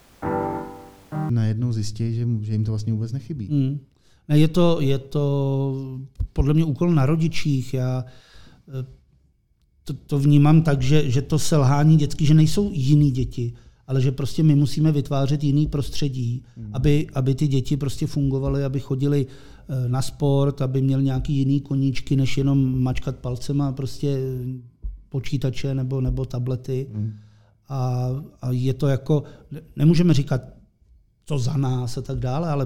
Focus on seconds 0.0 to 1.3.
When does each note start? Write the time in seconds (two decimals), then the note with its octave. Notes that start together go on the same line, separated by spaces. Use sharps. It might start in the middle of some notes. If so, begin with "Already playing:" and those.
0.22 G1 G2 E3 G3
1.12 D#3 G3